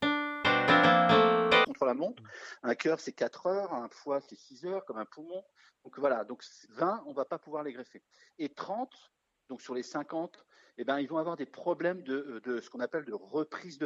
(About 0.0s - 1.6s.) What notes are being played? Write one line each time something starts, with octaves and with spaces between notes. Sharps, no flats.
D4
B2 G3 D4 F#4 C5
F3 B3 C4 D4 E4 F4
F3 A#3 E4
F3 A3 A#3
G4 B4 C5 D5 D#5 F#5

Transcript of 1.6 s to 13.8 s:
contre la montre. Un cœur, c'est 4 heures, un foie, c'est 6 heures, comme un poumon. Donc voilà, donc 20, on va pas pouvoir les greffer. Et 30, donc sur les 50, eh ben, ils vont avoir des problèmes de, de ce qu'on appelle de reprise de